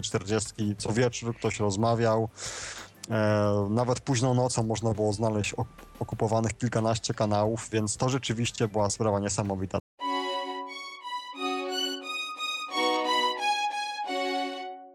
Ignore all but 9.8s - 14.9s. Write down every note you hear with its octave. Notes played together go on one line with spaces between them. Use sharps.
C#4 F#4 B5
C#6
B5
C#4 F#4 D#6
F#6
D#6
D#6
B3 D#4 F#4 C#6
B5
G#5
G#5
C#4 F#4 F#5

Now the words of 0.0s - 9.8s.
40, co wieczór ktoś rozmawiał. E, nawet późną nocą można było znaleźć okupowanych kilkanaście kanałów, więc to rzeczywiście była sprawa niesamowita.